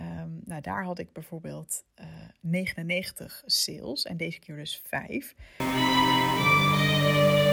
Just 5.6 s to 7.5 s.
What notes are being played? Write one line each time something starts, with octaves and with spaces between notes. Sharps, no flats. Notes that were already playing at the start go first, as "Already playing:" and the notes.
Already playing: C3 F3 C4 D#4
B5
G2 D3 G3 D6
D#5
D5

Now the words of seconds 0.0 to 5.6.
um, nou, daar had ik bijvoorbeeld uh, 99 sales en deze keer dus 5.